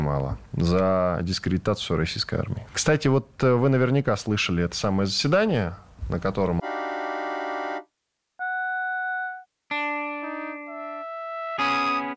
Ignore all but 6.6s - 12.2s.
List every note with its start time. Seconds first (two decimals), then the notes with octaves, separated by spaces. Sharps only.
6.62 D4 D#4 F#4 G4 F5 B5
8.40 F#5
9.71 D4
10.22 D#4
10.69 E5
11.59 B3 C#4 G#4 D#6